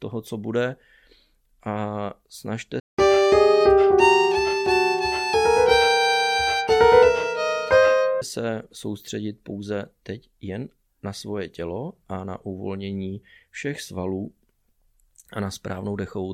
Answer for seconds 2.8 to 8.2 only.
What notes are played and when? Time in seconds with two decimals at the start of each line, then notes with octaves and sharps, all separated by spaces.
2.98 G4 D5
3.32 G#4 D#5
3.65 G4
3.90 F#4
3.99 G4 A#5
4.33 A5
4.66 F#4 A5
5.01 A5
5.34 A4 G#5
5.45 A#4
5.56 B4
5.68 A#4 G5
6.69 A4 F#5
6.81 A#4
6.92 B4
7.02 A#4 E5
7.37 D#5
7.70 C5 D#5